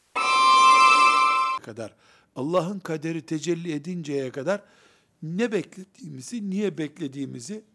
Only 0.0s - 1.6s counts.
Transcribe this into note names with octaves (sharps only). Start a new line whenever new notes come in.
C6 D6 E6